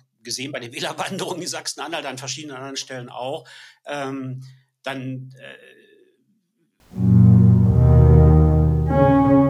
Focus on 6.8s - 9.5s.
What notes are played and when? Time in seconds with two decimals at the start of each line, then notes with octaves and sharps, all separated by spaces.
6.91 F#2 A#2
7.67 D#2 B2 D#3
8.91 C#3 C#4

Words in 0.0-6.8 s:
gesehen bei den Wählerwanderungen in Sachsen-Anhalt an verschiedenen anderen Stellen auch. Ähm, dann äh,